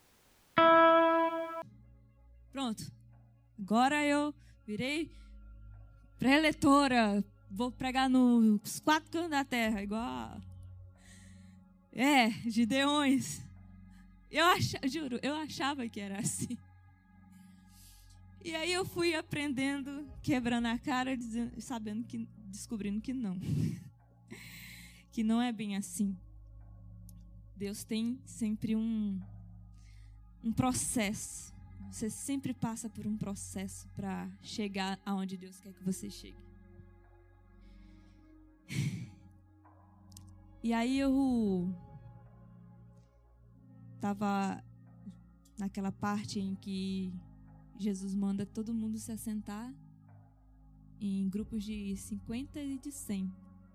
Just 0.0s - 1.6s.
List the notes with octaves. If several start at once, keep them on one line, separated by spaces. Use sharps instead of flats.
E4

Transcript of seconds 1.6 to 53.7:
Pronto. Agora eu virei preletora. Vou pregar nos quatro cantos da terra, igual. É, Gideões. Eu achava, juro, eu achava que era assim. E aí eu fui aprendendo, quebrando a cara, dizendo, sabendo que, descobrindo que não. que não é bem assim. Deus tem sempre um, um processo. Você sempre passa por um processo para chegar aonde Deus quer que você chegue. E aí eu estava naquela parte em que Jesus manda todo mundo se assentar em grupos de 50 e de 100.